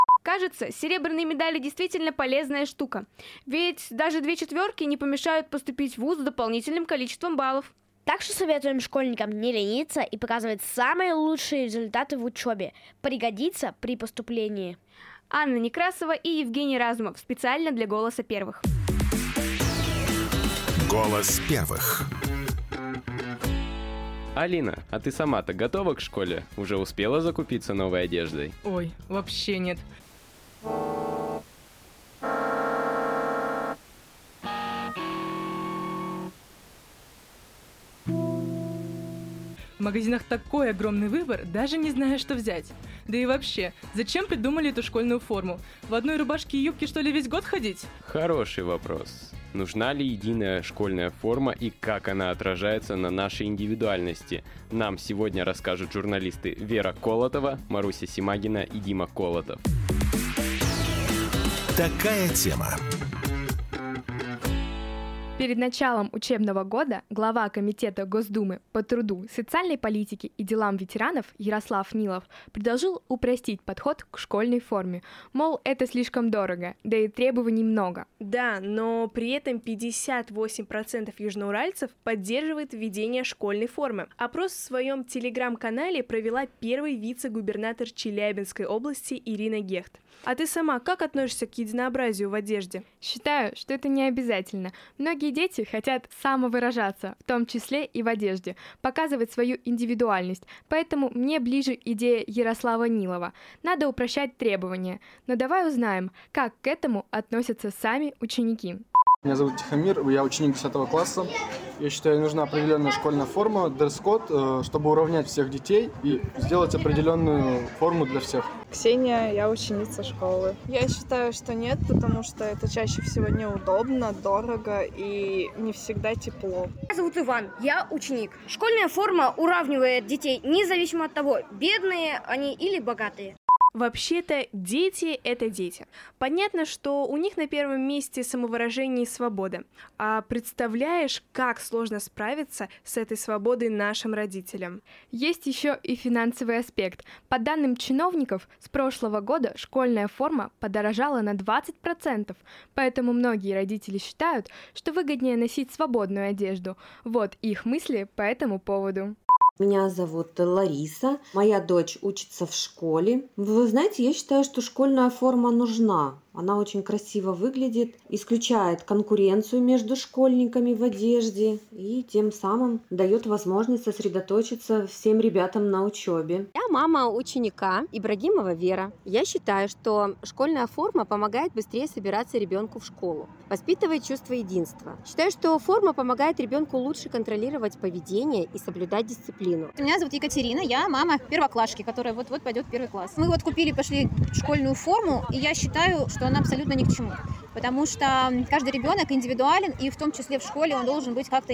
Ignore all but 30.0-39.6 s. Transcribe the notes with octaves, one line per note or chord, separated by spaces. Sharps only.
E2 D#3 A3
D#3 A3 A#3 C4 C#4
F#2 A#3 D#5 G#5
F#3 E4 C#6
B2 F3 E4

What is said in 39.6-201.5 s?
В магазинах такой огромный выбор, даже не знаю, что взять. Да и вообще, зачем придумали эту школьную форму? В одной рубашке и юбке что ли весь год ходить? Хороший вопрос. Нужна ли единая школьная форма и как она отражается на нашей индивидуальности? Нам сегодня расскажут журналисты Вера Колотова, Маруся Симагина и Дима Колотов. Такая тема. Перед началом учебного года глава Комитета Госдумы по труду, социальной политике и делам ветеранов Ярослав Нилов предложил упростить подход к школьной форме. Мол, это слишком дорого, да и требований много. Да, но при этом 58% южноуральцев поддерживает введение школьной формы. Опрос в своем телеграм-канале провела первый вице-губернатор Челябинской области Ирина Гехт. А ты сама как относишься к единообразию в одежде? Считаю, что это не обязательно. Многие дети хотят самовыражаться, в том числе и в одежде, показывать свою индивидуальность, поэтому мне ближе идея Ярослава Нилова. Надо упрощать требования. Но давай узнаем, как к этому относятся сами ученики. Меня зовут Тихомир, я ученик 10 класса. Я считаю, нужна определенная школьная форма, дресс-код, э, чтобы уравнять всех детей и сделать определенную форму для всех. Ксения, я ученица школы. Я считаю, что нет, потому что это чаще всего неудобно, дорого и не всегда тепло. Меня зовут Иван, я ученик. Школьная форма уравнивает детей независимо от того, бедные они или богатые. Вообще-то дети— это дети. Понятно, что у них на первом месте самовыражение и свобода. А представляешь, как сложно справиться с этой свободой нашим родителям? Есть еще и финансовый аспект. По данным чиновников, с прошлого года школьная форма подорожала на 20%, поэтому многие родители считают, что выгоднее носить свободную одежду. Вот их мысли по этому поводу. Меня зовут Лариса. Моя дочь учится в школе. Вы знаете, я считаю, что школьная форма нужна. Она очень красиво выглядит, исключает конкуренцию между школьниками в одежде и тем самым дает возможность сосредоточиться всем ребятам на учебе. Я мама ученика Ибрагимова Вера. Я считаю, что школьная форма помогает быстрее собираться ребенку в школу, воспитывает чувство единства. Считаю, что форма помогает ребенку лучше контролировать поведение и соблюдать дисциплину. Меня зовут Екатерина, я мама первоклашки, которая вот-вот пойдет в первый класс. Мы вот купили, пошли школьную форму, и я считаю, что она абсолютно ни к чему. Потому что каждый ребенок индивидуален, и в том числе в школе он должен быть как-то